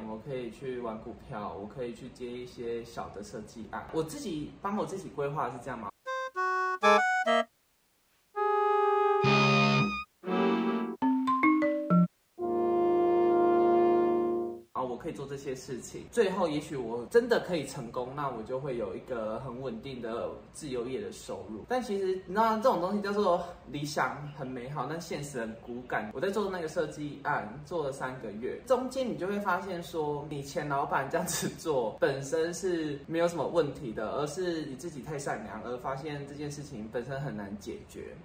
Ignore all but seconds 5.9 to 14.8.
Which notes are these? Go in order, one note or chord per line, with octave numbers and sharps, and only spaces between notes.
C5
F#4
G#3 A4 G#5 D6
F#5
A#3 D#5 E5
G4 G#4
C#2 D#6
F#3 A3 A#3 C#4 E4 G4
C4
C6
D#4
D5
F3
D#2 G#2 A#3 F4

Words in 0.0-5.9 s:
我可以去玩股票，我可以去接一些小的设计案。我自己帮我自己规划是这样嘛？